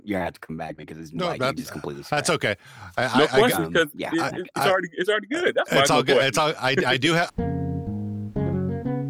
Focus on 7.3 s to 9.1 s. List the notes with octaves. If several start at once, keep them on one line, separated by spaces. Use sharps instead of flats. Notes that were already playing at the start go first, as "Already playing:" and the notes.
F2 C#3 A#3
G#2
F#2 C#3 G#3
F3
F#3
A#3
C#3 B3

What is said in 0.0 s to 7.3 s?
You're gonna have to come back because it's No, like you that- just completely. That's scrapped. okay. I, No I, I, question, um, because yeah, it- it's I- already it's already good. That's why it's all good. question. It's all. I, I do have.